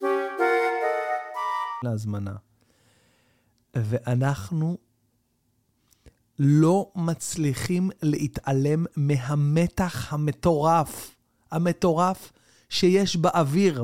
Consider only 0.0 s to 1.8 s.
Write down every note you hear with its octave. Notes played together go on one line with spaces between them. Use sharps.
C#4 G4
F4 A#4 F#5
A4 D#5 F#5
A#5 B5 D6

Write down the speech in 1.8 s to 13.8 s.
להזמנה. ואנחנו לא מצליחים להתעלם מהמתח המטורף, המטורף שיש באוויר.